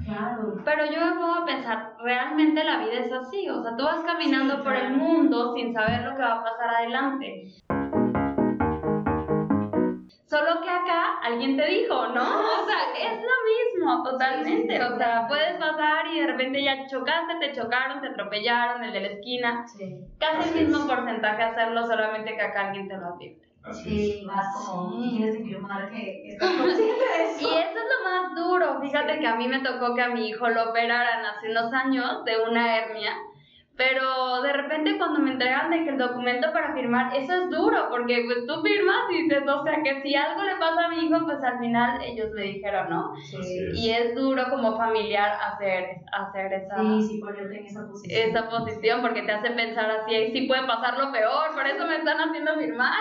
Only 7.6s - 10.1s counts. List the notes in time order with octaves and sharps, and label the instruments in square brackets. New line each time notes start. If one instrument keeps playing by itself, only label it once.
[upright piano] C#2
B2 G#3 D#4
C#2
B2 G#3 D#4
D#2
D#3 G#3
D#2
D#3 G#3
G#2
F#3 B3 D#4